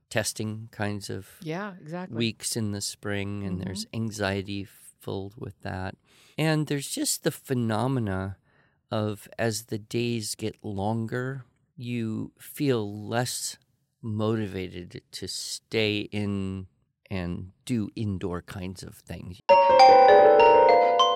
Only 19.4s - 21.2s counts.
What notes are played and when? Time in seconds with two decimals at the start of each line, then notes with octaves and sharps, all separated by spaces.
19.49 C#5 A#5
19.69 C5
19.79 G5
19.89 B4
20.08 G#4 D5
20.19 G#4
20.24 A4
20.38 A#4 A#5
20.53 C5
20.69 B4 F5
20.99 C6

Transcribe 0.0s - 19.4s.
testing kinds of Yeah, exactly. weeks in the spring, and there's anxiety filled with that. And there's just the phenomena of as the days get longer, you feel less motivated to stay in and do indoor kinds of things.